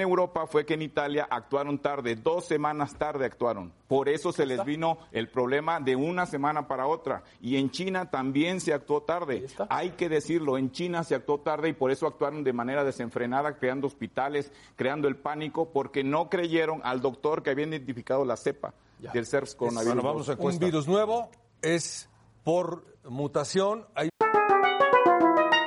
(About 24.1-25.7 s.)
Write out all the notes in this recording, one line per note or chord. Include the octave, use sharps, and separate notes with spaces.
A4
G#4
G4
F#5
C#5
B4
F4
E4
D#5
A#5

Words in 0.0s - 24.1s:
Europa fue que en Italia actuaron tarde, dos semanas tarde actuaron. Por eso se les vino el problema de una semana para otra. Y en China también se actuó tarde. Hay que decirlo, en China se actuó tarde y por eso actuaron de manera desenfrenada, creando hospitales, creando el pánico, porque no creyeron al doctor que había identificado la cepa del SARS coronavirus. un virus nuevo es por mutación, hay